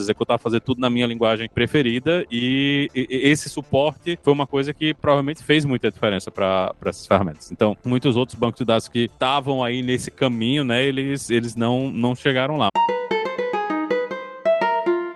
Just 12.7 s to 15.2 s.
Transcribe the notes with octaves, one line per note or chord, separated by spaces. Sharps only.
A#5
B4
A4
C5
B4
G#4
D#4
B4
C5
E5
A#4
F4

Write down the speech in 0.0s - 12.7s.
executar, fazer tudo na minha linguagem preferida. E, e esse suporte foi uma coisa que provavelmente fez muita diferença para essas ferramentas. Então, muitos outros bancos de dados que estavam aí nesse caminho, né, eles, eles não, não chegaram lá.